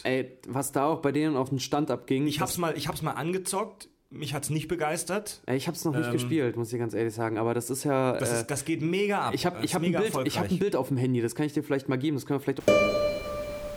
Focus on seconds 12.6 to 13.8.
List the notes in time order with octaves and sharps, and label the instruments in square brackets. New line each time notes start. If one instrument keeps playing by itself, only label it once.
[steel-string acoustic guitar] D5